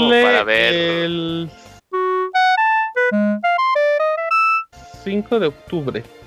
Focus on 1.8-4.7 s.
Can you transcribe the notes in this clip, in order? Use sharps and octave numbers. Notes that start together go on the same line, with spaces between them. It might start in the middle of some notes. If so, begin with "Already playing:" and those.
F#4
F#5
A5
B4
G#3
F5
C6
D5
D#5
E5
E6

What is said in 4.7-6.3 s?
5 de octubre.